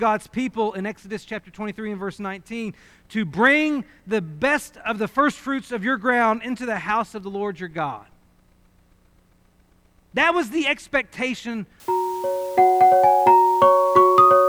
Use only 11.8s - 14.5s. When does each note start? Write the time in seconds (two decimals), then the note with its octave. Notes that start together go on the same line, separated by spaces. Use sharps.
11.88 F#4 A#5
12.24 C#5
12.57 F#4 F#5
12.81 F#5
12.92 C#5
13.03 G#5
13.26 F#4 A#5
13.62 C#5 C#6
13.95 F#4 C#6
14.18 D#6
14.31 C#5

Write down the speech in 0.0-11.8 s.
God's people in Exodus chapter 23 and verse 19 to bring the best of the first fruits of your ground into the house of the Lord your God. That was the expectation